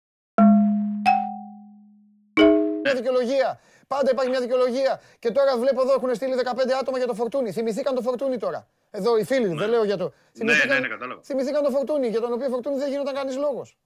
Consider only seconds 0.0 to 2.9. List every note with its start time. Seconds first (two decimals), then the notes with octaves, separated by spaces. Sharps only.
0.38 G#3
1.06 F#5 G5
2.37 D#4 G#4 E5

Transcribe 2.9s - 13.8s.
μια δικαιολογία. Πάντα υπάρχει μια δικαιολογία. Και τώρα βλέπω εδώ έχουν στείλει 15 άτομα για το φορτούνι. Θυμηθήκαν το φορτούνι τώρα. Εδώ οι φίλοι, δεν λέω για το. ναι, ναι, κατάλαβα. θυμηθήκαν το φορτούνι, για τον οποίο φορτούνι δεν γινόταν κανείς λόγος.